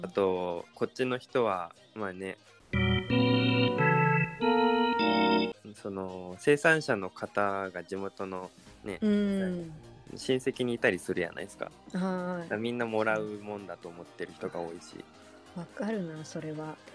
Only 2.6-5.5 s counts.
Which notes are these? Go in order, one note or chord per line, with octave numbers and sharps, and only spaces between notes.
E2 A#2 F#3 G3
G2 A#2 F#3 A#3 C4 B4
C#3 E3 A4
A#3 B3 A4 A#4
F#2 A#2 A3 D#4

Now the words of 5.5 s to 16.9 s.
その生産者の方が地元のね、うん。親戚にいたりするやないですか。だはからみんなもらうもんだと思ってる人が多いし。いわかるなそれは。